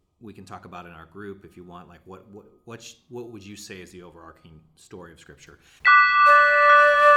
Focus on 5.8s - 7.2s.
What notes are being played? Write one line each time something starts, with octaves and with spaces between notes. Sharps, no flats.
D6 F#6 B6 E7
D5
D6 F#6 B6 E7